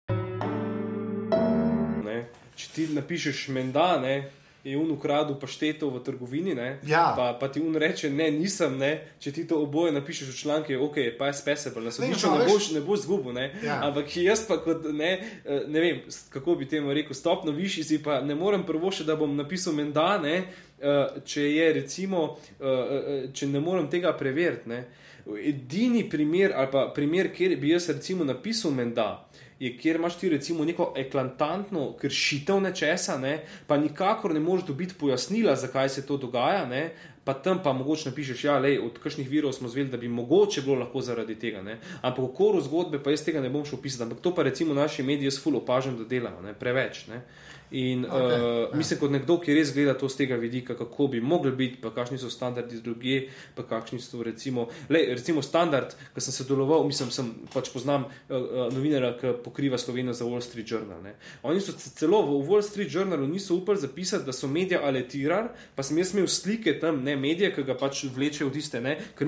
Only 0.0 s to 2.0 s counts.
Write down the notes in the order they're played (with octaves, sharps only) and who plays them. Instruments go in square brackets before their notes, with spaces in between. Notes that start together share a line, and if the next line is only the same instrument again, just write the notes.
[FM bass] A2 [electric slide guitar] F#3
[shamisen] D3 [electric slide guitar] G3 A3
[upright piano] D#2 F#3 [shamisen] E5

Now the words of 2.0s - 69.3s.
Ne? Če ti napišeš menda, ne, je un ukradel pašteto v trgovini, ne, Ja. pa, pa ti un reče, ne, nisem, ne, če ti to oboje napišeš v članke, ok, pa je spesebel, na sodišču ne veš- boš, ne boš zgubil, ne. Ja. Ampak jaz pa kot ne, eh, ne vem, kako bi temu rekel, stopno višji si pa ne morem prvo še, da bom napisal menda, ne, eh, če je recimo, eh, če ne morem tega preveriti, ne. Edini primer, ali pa primer, kjer bi jaz recimo napisal menda, je, kjer imaš ti recimo neko eklatantno kršitev nečesa, ne, pa nikakor ne moreš dobiti pojasnila, zakaj se to dogaja, ne, pa tam pa mogoče napišeš, ja, lej, od kakšnih virov smo zvedeli, da bi mogoče bilo lahko zaradi tega. Ne. Ampak v koru zgodbe pa jaz tega ne bom šel pisati, ampak to pa recimo naši mediji jaz ful opažam, da delajo, ne, preveč. Ne. In okay, uh, ja. mislim, kot nekdo, ki res gleda to z tega vidika, kako bi mogli biti, pa kakšni so standardi druge, pa kakšni so recimo, lej, recimo standard, ki sem sodeloval, mislim, sem pač poznam uh, uh, novinarja, ki pokriva Slovenijo za Wall Street Journal. Ne. Oni so celo v Wall Street Journalu niso upali zapisati, da so medije aletirali, pa sem jaz imel slike tam, ne medije, ki ga pač vlečejo v tiste, ne, ker